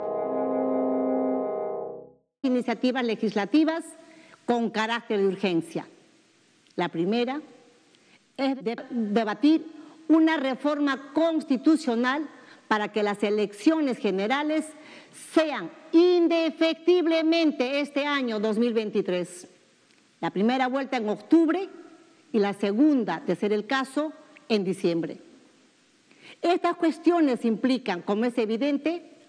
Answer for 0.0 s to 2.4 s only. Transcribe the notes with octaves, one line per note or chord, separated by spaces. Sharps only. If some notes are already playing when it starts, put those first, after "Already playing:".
Already playing: C2 C3 E3 G#3
C4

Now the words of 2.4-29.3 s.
iniciativas legislativas con carácter de urgencia. La primera es debatir una reforma constitucional para que las elecciones generales sean indefectiblemente este año 2023. La primera vuelta en octubre y la segunda, de ser el caso, en diciembre. Estas cuestiones implican, como es evidente,